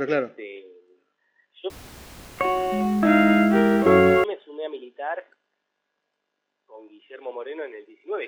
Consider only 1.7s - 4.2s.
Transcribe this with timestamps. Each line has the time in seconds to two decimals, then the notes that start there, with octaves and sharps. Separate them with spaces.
2.41 F#4 C#5
2.73 G#3
3.03 D#4 E4 F5
3.51 G4 A#4
3.86 F#2 F#4 A4 C#5 F5